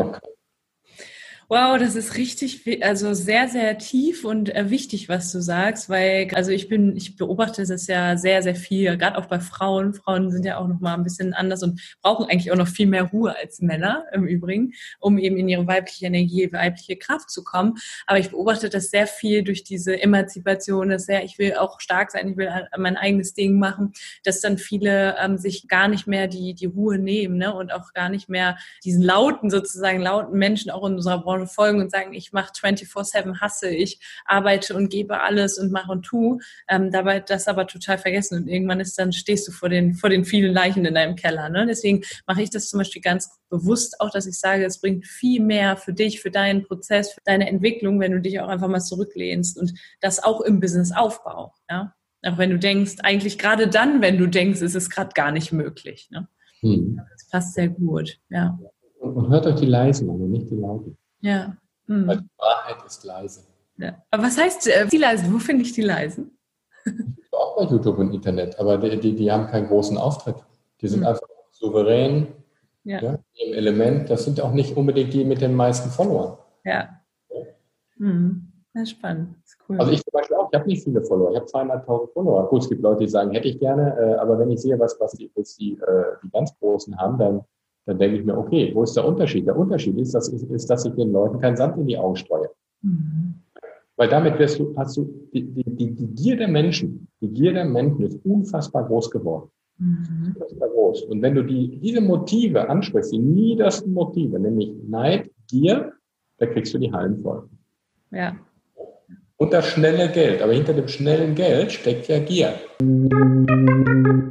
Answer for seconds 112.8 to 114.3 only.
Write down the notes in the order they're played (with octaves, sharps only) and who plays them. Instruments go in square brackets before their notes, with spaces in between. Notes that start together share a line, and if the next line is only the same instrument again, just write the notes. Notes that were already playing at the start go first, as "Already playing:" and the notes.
Already playing: [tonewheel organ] C3
C3 G#4
C3 D#5
C5
C3 A#4
G#4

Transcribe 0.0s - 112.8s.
Noch keinen. Wow, das ist richtig, also sehr, sehr tief und äh, wichtig, was du sagst, weil, also ich bin, ich beobachte das ja sehr, sehr viel, gerade auch bei Frauen. Frauen sind ja auch noch mal ein bisschen anders und brauchen eigentlich auch noch viel mehr Ruhe als Männer im Übrigen, um eben in ihre weibliche Energie, weibliche Kraft zu kommen. Aber ich beobachte das sehr viel durch diese Emanzipation, dass sehr, ich will auch stark sein, ich will mein eigenes Ding machen, dass dann viele ähm, sich gar nicht mehr die, die Ruhe nehmen, ne, und auch gar nicht mehr diesen lauten, sozusagen lauten Menschen auch in unserer Branche Branche folgen und sagen, ich mache 24-7 hasse, ich arbeite und gebe alles und mache und tu, ähm, dabei das aber total vergessen und irgendwann ist dann stehst du vor den vor den vielen Leichen in deinem Keller. Ne? Deswegen mache ich das zum Beispiel ganz bewusst auch, dass ich sage, es bringt viel mehr für dich, für deinen Prozess, für deine Entwicklung, wenn du dich auch einfach mal zurücklehnst und das auch im Businessaufbau. Ja? Auch wenn du denkst, eigentlich gerade dann, wenn du denkst, ist es gerade gar nicht möglich. Ne? Hm. Das passt sehr gut, ja. Und hört euch die leisen an und nicht die lauten. Ja. Hm. Weil die Wahrheit ist leise. Ja. Aber was heißt äh, die leisen? Wo finde ich die leisen? Auch bei YouTube und Internet, aber die, die, die haben keinen großen Auftritt. Die sind hm. einfach souverän ja. Ja, im Element. Das sind auch nicht unbedingt die mit den meisten Followern. Ja. Mhm. Ja, spannend. Cool. Also ich zum Beispiel auch, ich habe nicht viele Follower, ich habe zweieinhalbtausend Follower. Gut, es gibt Leute, die sagen, hätte ich gerne, äh, aber wenn ich sehe, was, was die, was die, äh, die ganz Großen haben, dann, dann denke ich mir, okay, wo ist der Unterschied? Der Unterschied ist, dass, ist, dass ich den Leuten keinen Sand in die Augen streue. Mhm. Weil damit wirst du, hast du, die, die, die, die Gier der Menschen, die Gier der Menschen ist unfassbar groß geworden. Mhm. Unfassbar groß. Und wenn du die, diese Motive ansprichst, die niedersten Motive, nämlich Neid, Gier, da kriegst du die Hallen voll. Ja. Und das schnelle Geld. Aber hinter dem schnellen Geld steckt ja Gier